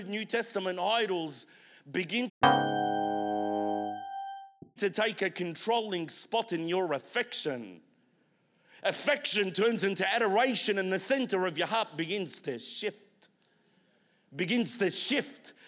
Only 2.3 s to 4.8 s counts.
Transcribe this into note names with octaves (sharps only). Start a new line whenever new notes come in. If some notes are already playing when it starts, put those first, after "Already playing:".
G#2 C#3 A#3 B3 F#5 G5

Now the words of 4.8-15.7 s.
to take a controlling spot in your affection? Affection turns into adoration, and the center of your heart begins to shift. Begins to shift.